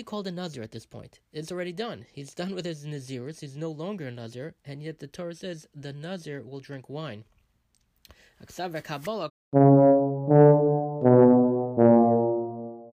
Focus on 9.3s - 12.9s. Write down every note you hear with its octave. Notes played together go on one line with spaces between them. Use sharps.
C#3
D3
B2
A#2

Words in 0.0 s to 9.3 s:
he called a Nazir at this point? It's already done. He's done with his Naziris. He's no longer a Nazir, and yet the Torah says the Nazir will drink wine. Aksav Kabbalah